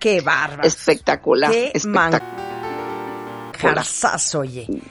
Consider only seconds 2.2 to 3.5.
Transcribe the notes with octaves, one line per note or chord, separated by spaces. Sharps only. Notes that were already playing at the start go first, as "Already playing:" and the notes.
Already playing: A#2 F#4
G3
G4
A#2
A4
D4
A#4
G3 A4
D4
A#2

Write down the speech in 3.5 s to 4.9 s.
manjarzazo, oye.